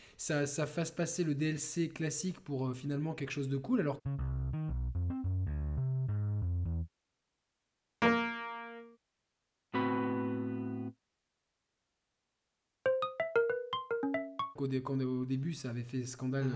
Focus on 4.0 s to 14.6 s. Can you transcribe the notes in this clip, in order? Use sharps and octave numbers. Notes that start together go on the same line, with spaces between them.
C#3
C2
D#3
B1
F2
C4
F#2
D2
C3
G#2
F2
E2
A#3 A#4
A2 B3 C4 F#4 B4 B5
C5
D#6
E5
A#4
B4
C6
A#4
C#4
E5
C#6